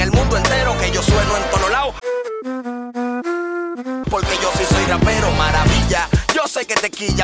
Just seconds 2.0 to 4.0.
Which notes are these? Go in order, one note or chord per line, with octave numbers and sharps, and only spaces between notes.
B4
B4
A4
C4
B3
B3
F4
B3
C4